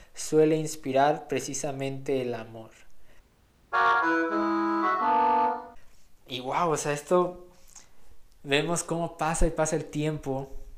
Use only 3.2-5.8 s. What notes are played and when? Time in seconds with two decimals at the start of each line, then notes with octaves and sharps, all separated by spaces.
3.73 F#4 A#4 D5 F5 G#5
4.02 E4 B4
4.30 G#3 E4
4.82 F#4 E5
5.00 A#3 B3 D4